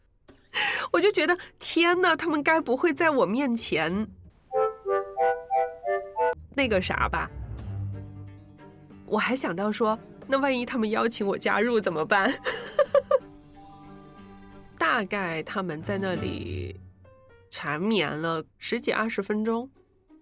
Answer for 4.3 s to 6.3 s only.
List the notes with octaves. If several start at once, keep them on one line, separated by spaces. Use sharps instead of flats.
A4 C5 G5
G4 B4 D5
B4 E5 G5
B4 E5 G5
G4 D5 F5
B4 E5 A5